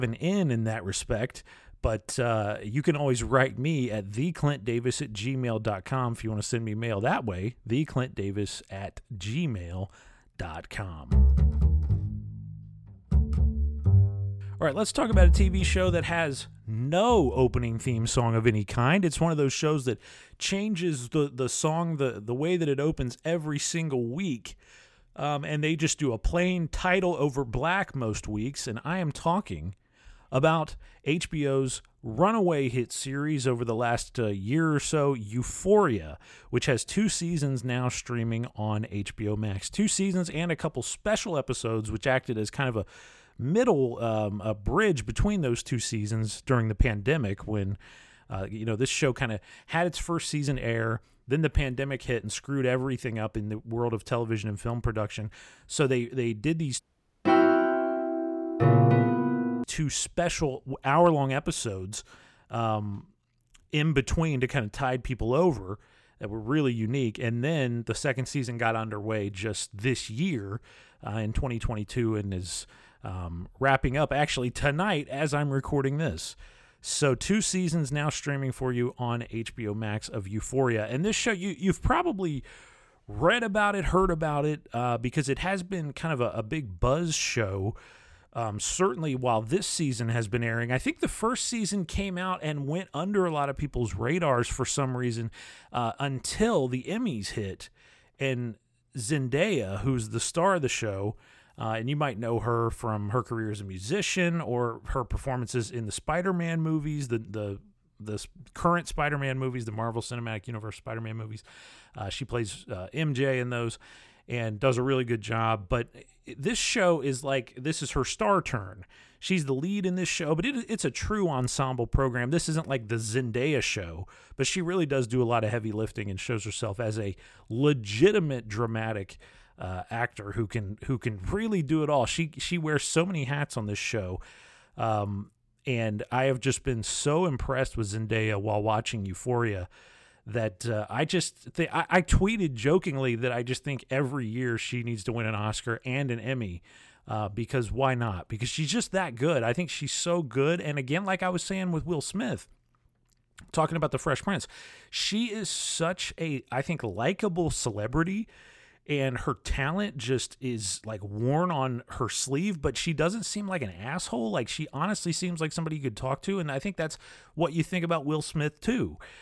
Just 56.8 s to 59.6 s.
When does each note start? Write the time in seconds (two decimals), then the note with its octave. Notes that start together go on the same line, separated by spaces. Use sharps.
57.25 C4 E4 F#4 G5 F6
58.60 A#2 C#3 B3
58.91 B3